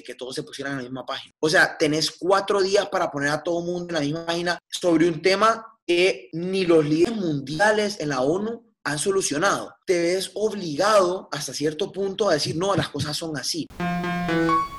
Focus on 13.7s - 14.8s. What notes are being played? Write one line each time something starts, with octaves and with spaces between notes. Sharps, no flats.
F3
F3
E3
C#6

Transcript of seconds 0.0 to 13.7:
que todos se pusieran en la misma página. O sea, tenés cuatro días para poner a todo el mundo en la misma página sobre un tema que ni los líderes mundiales en la ONU han solucionado. Te ves obligado hasta cierto punto a decir, no, las cosas son así.